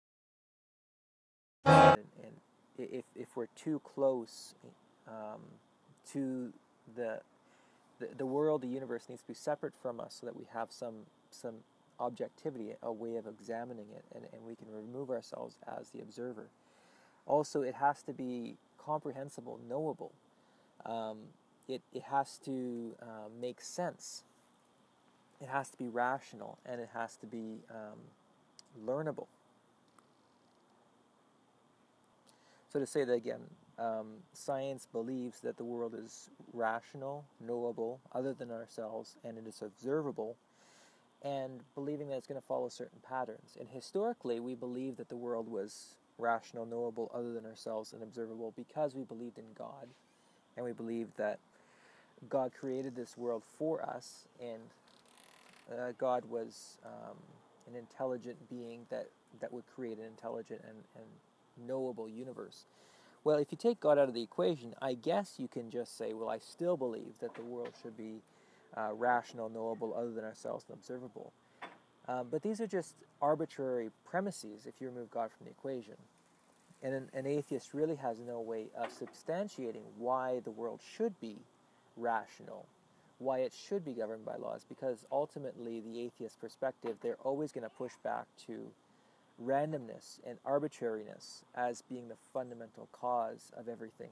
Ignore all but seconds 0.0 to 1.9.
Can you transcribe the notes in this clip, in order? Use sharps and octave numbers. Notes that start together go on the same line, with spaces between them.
E2 D#3 F3 C#4 C5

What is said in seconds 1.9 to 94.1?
And, and if if we're too close um, to the, the world, the universe needs to be separate from us so that we have some some objectivity, a way of examining it, and, and we can remove ourselves as the observer. Also, it has to be comprehensible, knowable. Um, it, it has to uh, make sense. It has to be rational, and it has to be um, learnable. So, to say that again, um, science believes that the world is rational, knowable, other than ourselves, and it is observable and believing that it's going to follow certain patterns. And historically, we believed that the world was rational, knowable, other than ourselves, and observable because we believed in God. And we believe that God created this world for us, and uh, God was um, an intelligent being that, that would create an intelligent and, and knowable universe. Well, if you take God out of the equation, I guess you can just say, well, I still believe that the world should be uh, rational, knowable, other than ourselves, and observable. Um, but these are just arbitrary premises if you remove God from the equation. And an, an atheist really has no way of substantiating why the world should be rational, why it should be governed by laws, because ultimately, the atheist perspective, they're always going to push back to randomness and arbitrariness as being the fundamental cause of everything.